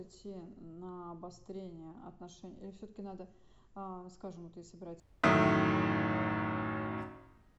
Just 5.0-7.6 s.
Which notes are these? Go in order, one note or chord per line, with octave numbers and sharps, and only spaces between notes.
A1 F#2 A2 D#3 E5 D#6